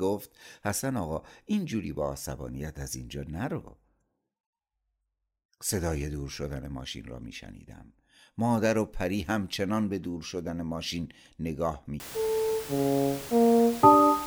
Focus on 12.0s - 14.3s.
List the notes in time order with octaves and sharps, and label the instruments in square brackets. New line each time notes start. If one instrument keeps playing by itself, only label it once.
[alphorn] A4
C#3
A#3
[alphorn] D4 [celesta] G4 A5 D#6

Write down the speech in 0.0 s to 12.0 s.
گفت حسن آقا اینجوری با عصبانیت از اینجا نرو. صدای دور شدن ماشین را می شنیدم. مادر و پری همچنان به دور شدن ماشین نگاه می